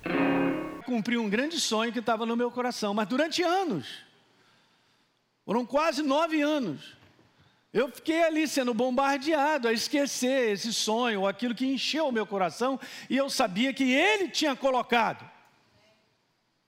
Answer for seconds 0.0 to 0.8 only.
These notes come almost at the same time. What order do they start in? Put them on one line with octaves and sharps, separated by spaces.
E3 F3 C#3 D#4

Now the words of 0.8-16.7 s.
cumprir um grande sonho que estava no meu coração. Mas durante anos, foram quase nove anos, eu fiquei ali sendo bombardeado a esquecer esse sonho, aquilo que encheu o meu coração, e eu sabia que Ele tinha colocado.